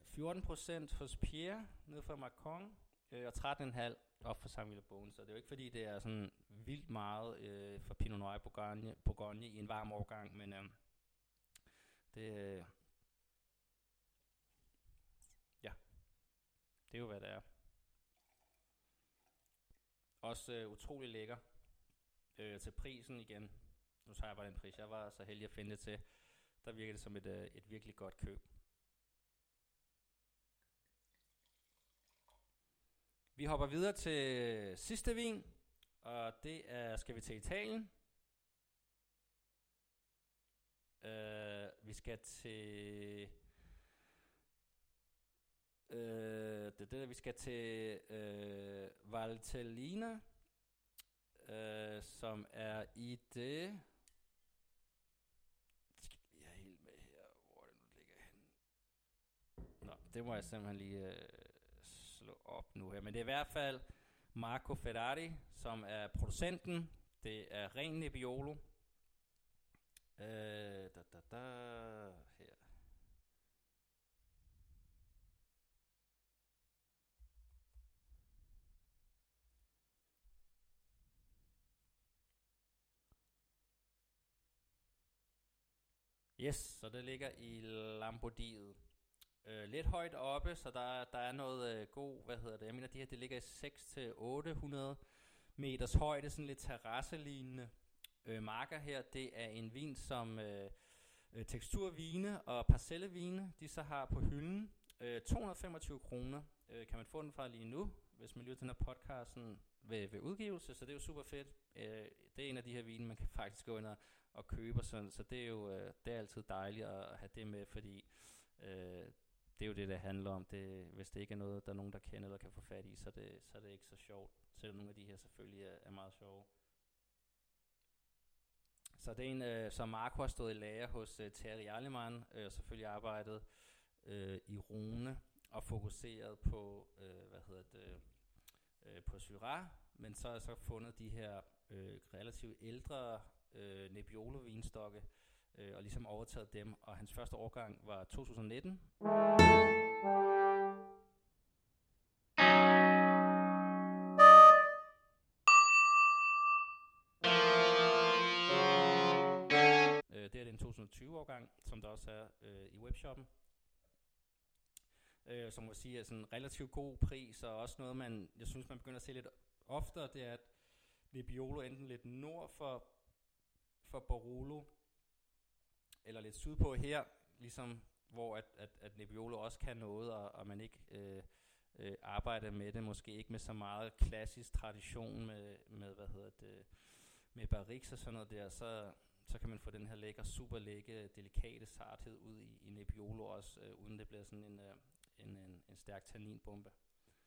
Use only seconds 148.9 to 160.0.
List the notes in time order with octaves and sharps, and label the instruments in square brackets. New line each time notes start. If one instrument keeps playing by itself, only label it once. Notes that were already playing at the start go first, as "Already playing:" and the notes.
[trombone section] E3 G#3 A3
[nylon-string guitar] A4
[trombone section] G3 G4
[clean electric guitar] F#3 C#4 D#4
[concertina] D5 D#5
[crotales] D6
[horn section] E3 A3 A#3 [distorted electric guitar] F3
[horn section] C#3 F#3
[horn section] D3 [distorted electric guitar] C#4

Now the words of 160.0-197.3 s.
Øh, det er den 2020-årgang, som der også er øh, i webshoppen. Øh, som må sige er sådan en relativt god pris, og også noget, man, jeg synes, man begynder at se lidt oftere, det er, at Nebbiolo enten lidt nord for, for Barolo, eller lidt sydpå her, ligesom hvor at, at, at Nebbiolo også kan noget, og, og man ikke øh, øh, arbejder med det, måske ikke med så meget klassisk tradition med, med hvad hedder det, med barriks og sådan noget der, så, så kan man få den her lækker, super lække, delikate sarthed ud i, i Nebbiolo også, øh, uden det bliver sådan en, øh, en, en, en stærk tanninbombe.